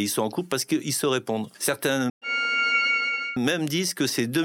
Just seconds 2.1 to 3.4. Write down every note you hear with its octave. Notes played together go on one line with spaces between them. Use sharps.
F6 C#7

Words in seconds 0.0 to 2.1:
ils sont en couple parce qu'ils se répondent. Certains